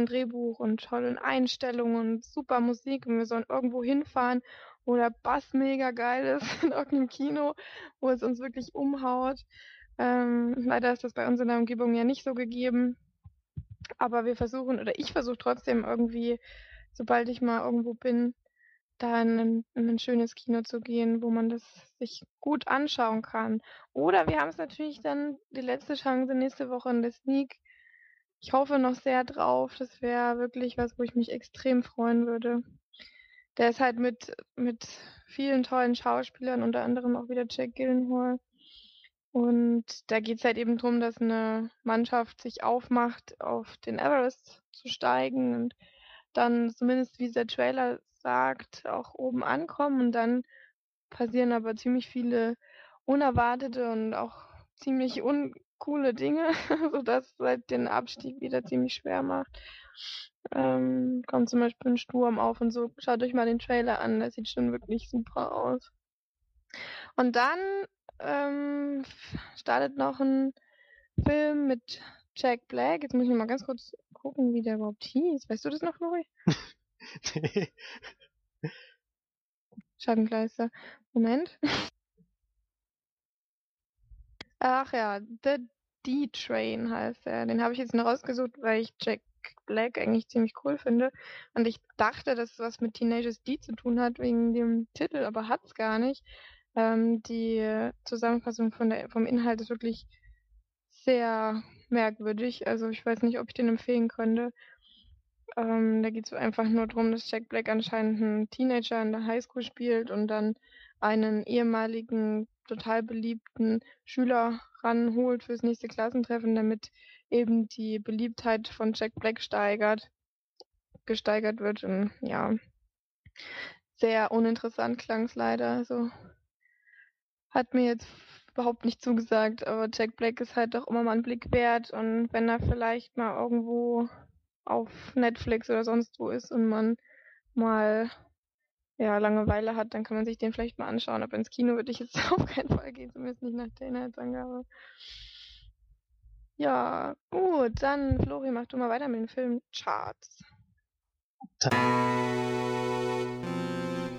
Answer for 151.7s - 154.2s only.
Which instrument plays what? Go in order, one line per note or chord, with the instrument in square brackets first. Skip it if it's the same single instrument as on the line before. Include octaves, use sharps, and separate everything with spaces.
[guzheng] B2 [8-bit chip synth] F#4 A4 B4
[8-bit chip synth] F3 C4